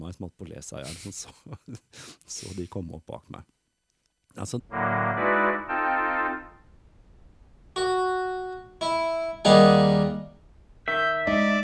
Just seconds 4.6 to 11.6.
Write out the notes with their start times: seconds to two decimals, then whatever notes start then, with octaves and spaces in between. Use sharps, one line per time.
4.71 A2 D3 F#3 A#3
5.16 G#3 D#4 E4 F#4 B4 D5
5.68 C4 D#4 F4 A4 G5 A5
7.76 F#4
8.81 E4
9.45 D#2 G3 D#4 G#4 F5 F#5
10.88 D#3 E5 G6
11.27 G#3 A3 D#4 D5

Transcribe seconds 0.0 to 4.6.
meg som holdt på å le seg i hjel, som så, så de komme opp bak meg. Altså,